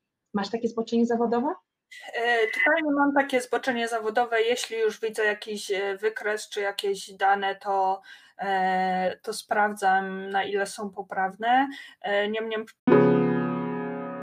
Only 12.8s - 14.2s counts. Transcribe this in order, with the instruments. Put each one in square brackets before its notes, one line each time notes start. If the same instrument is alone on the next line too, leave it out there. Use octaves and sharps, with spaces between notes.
[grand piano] C#3 F3 B3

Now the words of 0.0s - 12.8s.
Masz takie spoczynie zawodowe? E, tutaj mam takie zboczenie zawodowe. Jeśli już widzę jakiś e, wykres czy jakieś dane, to, to sprawdzam, na ile są poprawne. Niemniej,